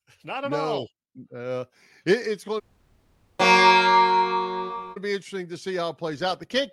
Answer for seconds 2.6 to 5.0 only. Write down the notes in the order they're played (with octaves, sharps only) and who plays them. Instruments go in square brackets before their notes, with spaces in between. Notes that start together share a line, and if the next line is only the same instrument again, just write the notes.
[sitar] F#3 A#3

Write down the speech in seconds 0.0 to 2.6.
not at no. all. Uh, it, it's going